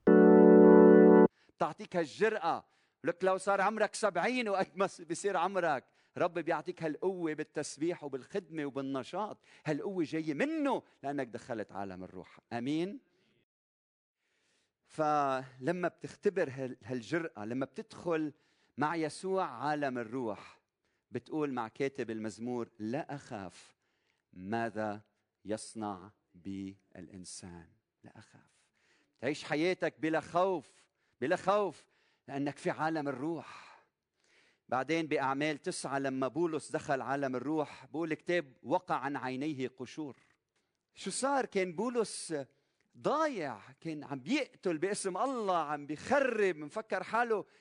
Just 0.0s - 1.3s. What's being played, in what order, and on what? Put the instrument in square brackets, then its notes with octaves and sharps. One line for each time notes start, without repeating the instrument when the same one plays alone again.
[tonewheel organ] F#3 A3 D4 F#4 A4 B4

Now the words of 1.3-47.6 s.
بتعطيك هالجرأة. لك لو صار عمرك سبعين وقت ما بيصير عمرك رب بيعطيك هالقوة بالتسبيح وبالخدمة وبالنشاط. هالقوة جاية منه لأنك دخلت عالم الروح. أمين؟ فلما بتختبر هالجرأة لما بتدخل مع يسوع عالم الروح. بتقول مع كاتب المزمور لا أخاف ماذا يصنع بي الإنسان؟ لا أخاف. تعيش حياتك بلا خوف بلا خوف لأنك في عالم الروح. بعدين بأعمال تسعة لما بولس دخل عالم الروح بقول الكتاب وقع عن عينيه قشور. شو صار كان بولس ضايع كان عم بيقتل باسم الله عم بيخرب مفكر حاله